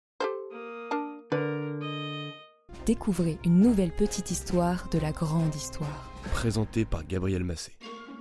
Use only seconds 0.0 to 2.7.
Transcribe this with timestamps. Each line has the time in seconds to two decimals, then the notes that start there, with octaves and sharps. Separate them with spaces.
0.20 G4 A4 C5
0.51 A#3 D#6
0.91 D4 A#4 A5
1.32 D3 A#4 B4
1.82 D#5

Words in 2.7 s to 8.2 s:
découvrez une nouvelle petite histoire de la grande histoire. Présenté par Gabriel Massé.